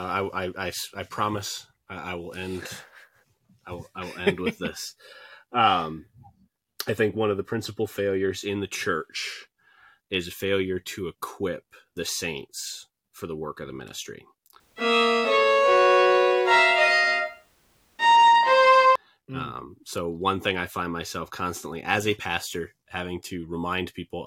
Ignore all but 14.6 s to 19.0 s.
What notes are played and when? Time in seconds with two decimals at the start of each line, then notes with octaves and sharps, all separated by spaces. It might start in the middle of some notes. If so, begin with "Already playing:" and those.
14.79 A#3 E5 D#6
15.26 A4 C#5
15.63 F#4 B4
16.47 E5 F5 A#5
16.76 D#5
18.00 A#5
18.45 C5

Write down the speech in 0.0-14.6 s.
I, I, I, I promise I, I will end. I will, I will end with this. Um, I think one of the principal failures in the church is a failure to equip the saints for the work of the ministry.